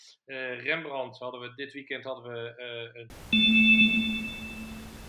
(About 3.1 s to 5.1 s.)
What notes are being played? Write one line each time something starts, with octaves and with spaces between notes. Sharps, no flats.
A3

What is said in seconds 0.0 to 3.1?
Rembrandt hadden we dit weekend hadden we